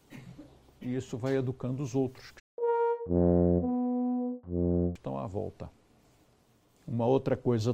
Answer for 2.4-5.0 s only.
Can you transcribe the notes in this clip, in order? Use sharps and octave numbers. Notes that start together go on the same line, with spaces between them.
A#4
F2
B3
F2